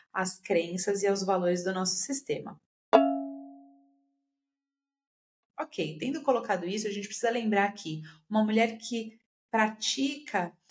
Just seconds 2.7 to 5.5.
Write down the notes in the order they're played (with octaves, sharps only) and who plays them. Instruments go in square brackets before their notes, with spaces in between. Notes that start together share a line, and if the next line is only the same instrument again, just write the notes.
[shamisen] C#4 E5 F5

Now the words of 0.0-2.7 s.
às crenças e aos valores do nosso sistema.